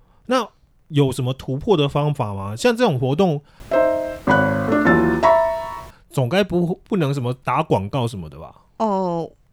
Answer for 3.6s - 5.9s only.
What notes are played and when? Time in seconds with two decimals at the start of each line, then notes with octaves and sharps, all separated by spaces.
3.71 D#4 C5 E5
4.27 G#1 C#5 B5 F#6
4.68 A3 D4
4.85 D#2 E3 F#3 F4 E6 A6
5.23 E5 A#5 B5 C#6